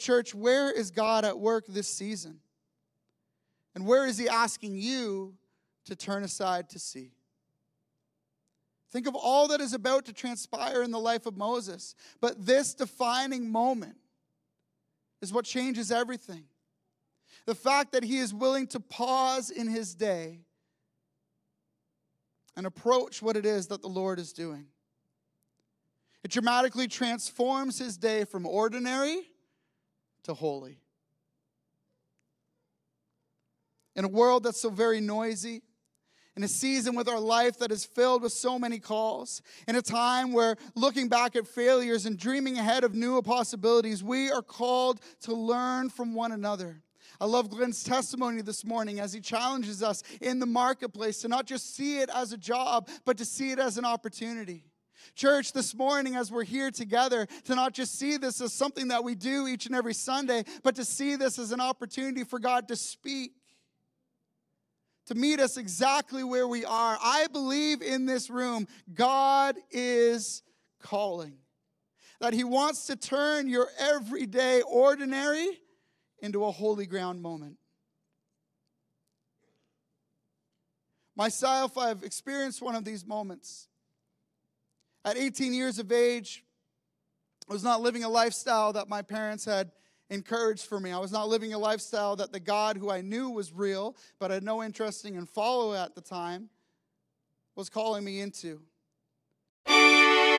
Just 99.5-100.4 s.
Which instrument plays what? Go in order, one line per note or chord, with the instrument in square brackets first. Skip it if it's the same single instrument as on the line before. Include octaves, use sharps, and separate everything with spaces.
[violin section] D4 F#4 A4 D6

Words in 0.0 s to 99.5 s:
church, where is God at work this season? And where is He asking you to turn aside to see? Think of all that is about to transpire in the life of Moses. But this defining moment is what changes everything. The fact that he is willing to pause in his day and approach what it is that the Lord is doing. It dramatically transforms his day from ordinary to holy. In a world that's so very noisy, in a season with our life that is filled with so many calls, in a time where looking back at failures and dreaming ahead of new possibilities, we are called to learn from one another. I love Glenn's testimony this morning as he challenges us in the marketplace to not just see it as a job, but to see it as an opportunity. Church, this morning, as we're here together, to not just see this as something that we do each and every Sunday, but to see this as an opportunity for God to speak, to meet us exactly where we are. I believe in this room, God is calling, that He wants to turn your everyday, ordinary, into a holy ground moment. Myself, I've experienced one of these moments. At 18 years of age, I was not living a lifestyle that my parents had encouraged for me. I was not living a lifestyle that the God who I knew was real, but had no interest in and follow at the time, was calling me into.